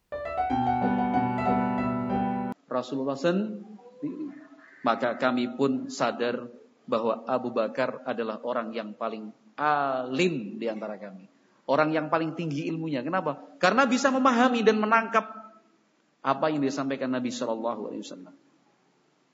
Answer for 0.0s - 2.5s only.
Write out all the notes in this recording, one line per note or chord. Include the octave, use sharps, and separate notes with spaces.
D5
E5
F#5
B2 G5
F#5
G3 B3 F#5
F#5
B2 F#5
E5
G3 B3 F#5
B2 E5
G3 B3 G5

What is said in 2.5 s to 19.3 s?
Rasulullah sendiri. Maka kami pun sadar bahwa Abu Bakar adalah orang yang paling alim di antara kami. Orang yang paling tinggi ilmunya. Kenapa? Karena bisa memahami dan menangkap apa yang disampaikan Nabi Shallallahu Alaihi Wasallam.